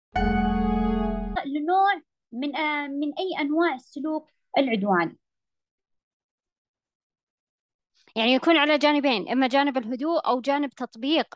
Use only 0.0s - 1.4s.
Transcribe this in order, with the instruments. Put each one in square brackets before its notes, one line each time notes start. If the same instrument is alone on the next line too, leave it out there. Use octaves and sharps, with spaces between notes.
[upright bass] E1 G3 [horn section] A3 G#4 [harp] F#5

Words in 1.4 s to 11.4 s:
لنوع من من أي أنواع السلوك العدواني. يعني يكون على جانبين إما جانب الهدوء أو جانب تطبيق